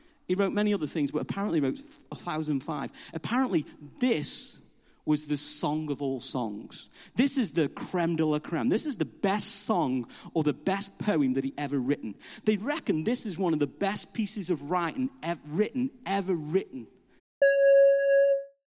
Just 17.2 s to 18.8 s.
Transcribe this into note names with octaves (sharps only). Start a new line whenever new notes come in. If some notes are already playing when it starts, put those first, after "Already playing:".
C#5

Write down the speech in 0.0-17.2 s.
He wrote many other things, but apparently wrote 1,005. Apparently, this was the song of all songs. This is the creme de la creme. This is the best song or the best poem that he ever written. They reckon this is one of the best pieces of writing ever written, ever written.